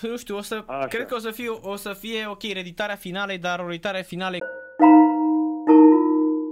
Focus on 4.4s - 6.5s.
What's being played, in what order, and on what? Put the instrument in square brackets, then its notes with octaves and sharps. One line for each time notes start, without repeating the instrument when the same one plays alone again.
[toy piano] C5
D#4 B4 F5 A#5 B5
D#4 E4 A#4 A5 C#6
F4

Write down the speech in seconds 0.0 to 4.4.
nu știu, o să, Așa. cred că o să, fie, o să fie ok reditarea finalei, dar o reditare finale